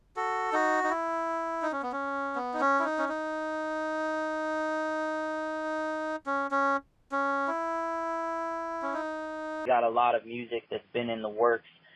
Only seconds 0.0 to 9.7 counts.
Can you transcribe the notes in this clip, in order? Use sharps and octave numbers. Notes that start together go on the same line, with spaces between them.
F#4 A4
D#4 F#4
D#4
E4
D#4
C#4
B3
C#4
B3
D#4
C#4
E4
D#4
C#4
D#4
C#4
C#4
C#4
E4
C#4
D#4